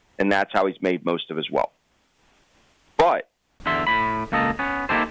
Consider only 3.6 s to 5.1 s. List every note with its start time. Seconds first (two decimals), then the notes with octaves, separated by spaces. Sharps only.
3.66 E2 D3 E5 C6
3.87 A2 B5
4.32 C#2 A#3 A4 D#5
4.59 B3 C#4
4.89 A#3 D#4 E4 G4 A4 C5